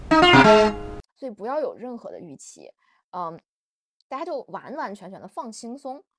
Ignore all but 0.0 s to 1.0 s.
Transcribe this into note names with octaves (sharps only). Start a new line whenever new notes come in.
D#4
F4
B2
G#3